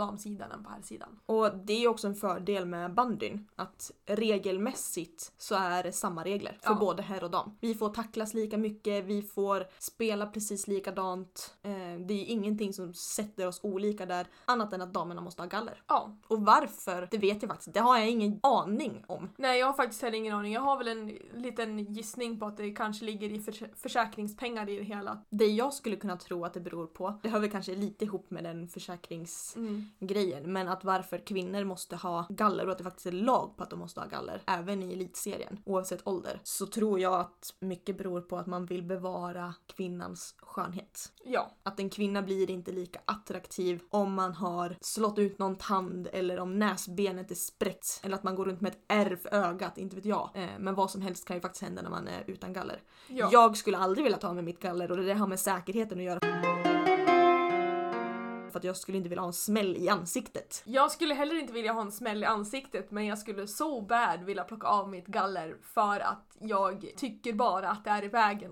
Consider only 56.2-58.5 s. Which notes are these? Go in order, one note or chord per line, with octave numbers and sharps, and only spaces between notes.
F3 G#4
C5
D#4 F4
F#4
C4 F4
F#3
A#3